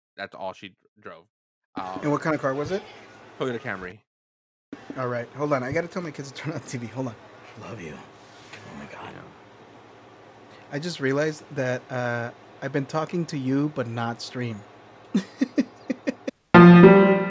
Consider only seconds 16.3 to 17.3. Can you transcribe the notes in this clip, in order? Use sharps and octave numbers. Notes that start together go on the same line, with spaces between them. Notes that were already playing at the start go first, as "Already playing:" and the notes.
F3
G3